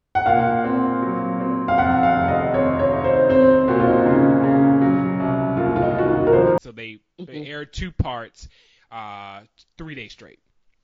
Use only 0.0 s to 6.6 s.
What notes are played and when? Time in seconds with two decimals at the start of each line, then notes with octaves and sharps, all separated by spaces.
0.15 F#5
0.26 A#2 F5
0.64 C4
1.02 F#3
1.40 C4
1.68 F5
1.78 F2 F#5
2.03 F5
2.16 F1
2.28 D#5
2.54 C4 C#5
2.79 C#5
2.92 D#4
3.04 C5
3.30 C4 C5
3.68 A#2 F#4
3.80 F4
3.87 D#4
4.06 C#3
4.43 C#3
4.81 F#3
5.20 C2
5.57 D#2 F4
5.76 F4
5.82 D#4
5.96 D#2 F#4
6.08 F4
6.27 A#4
6.33 F3 C5